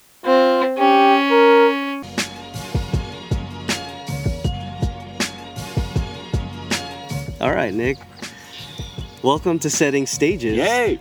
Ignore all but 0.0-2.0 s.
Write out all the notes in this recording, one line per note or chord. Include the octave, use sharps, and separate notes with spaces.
C4 F4
C#4 G4
A#4